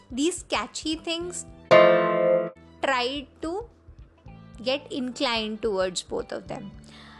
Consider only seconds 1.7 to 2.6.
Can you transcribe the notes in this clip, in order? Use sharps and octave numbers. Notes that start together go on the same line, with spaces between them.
E3 F3 A3 C5 D#5 C6